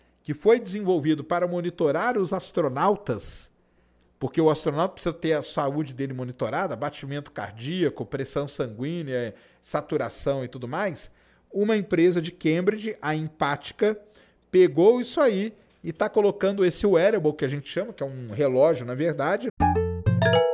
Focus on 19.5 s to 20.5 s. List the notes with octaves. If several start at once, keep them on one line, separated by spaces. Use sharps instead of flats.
F2 D4 G5 G#5
A4
G#2 B2 F3 C5
A#4 E5 A#5 G#6
B4 G#5